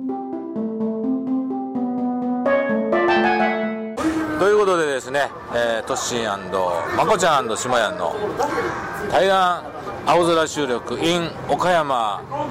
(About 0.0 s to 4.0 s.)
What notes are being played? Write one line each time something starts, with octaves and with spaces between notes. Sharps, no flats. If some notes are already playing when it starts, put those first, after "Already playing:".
Already playing: C4
G4
E4
A3
A3
C4
C4
G4
B3
B3
B3
C#4 C#5 D#5
A3
F4 D5 E5
G5 A5
A3
F#5 G#5
A3 E5 F#5
A3